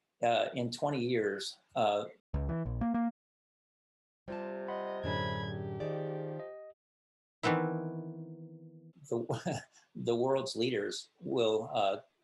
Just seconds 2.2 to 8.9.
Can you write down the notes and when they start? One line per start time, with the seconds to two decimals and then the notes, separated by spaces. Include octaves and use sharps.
2.34 C#2
2.49 E3
2.65 A#1
2.81 A#3
2.94 A#3
4.28 C3 G3 F4 A5
4.68 D#5 F#5 B5 C6
5.04 F#2 A2 D3 F#3 D4 G#4 B5 G#6
5.49 G4
5.80 D#3 F3 G#4 D5 D#5
6.39 D#5
7.43 D#3 E3 B3 C4 E4